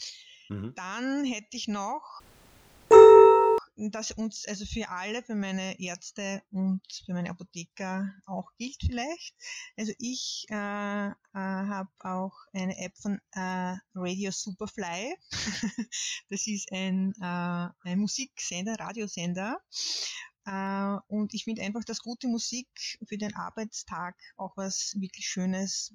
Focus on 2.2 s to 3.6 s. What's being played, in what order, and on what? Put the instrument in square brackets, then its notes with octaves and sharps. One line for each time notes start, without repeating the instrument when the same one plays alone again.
[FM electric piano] G4 A4 [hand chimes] B4 A#5 E6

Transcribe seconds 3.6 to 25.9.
dass uns, also für alle, für meine Ärzte und für meine Apotheker auch gilt vielleicht. Also ich äh, äh, habe auch eine App von äh, Radio Superfly. das ist ein, äh, ein Musiksender, Radiosender. Äh, und ich finde einfach, dass gute Musik für den Arbeitstag auch was wirklich Schönes,